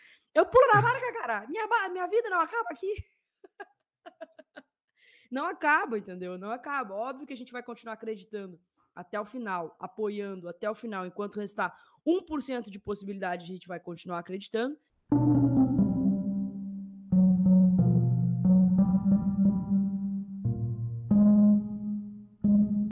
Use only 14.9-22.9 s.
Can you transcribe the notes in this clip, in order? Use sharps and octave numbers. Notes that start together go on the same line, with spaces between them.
B2 D4
C#4
C4
G3
F#3
F#3
B2 F3
F#3
G3
G3
G3
A#2
G#3
G#3